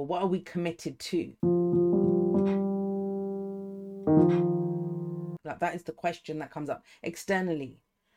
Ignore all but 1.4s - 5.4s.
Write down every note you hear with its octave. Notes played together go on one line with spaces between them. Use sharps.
F3
F3
G3
F3
G3
D#3
F3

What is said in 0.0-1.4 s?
What are we committed to?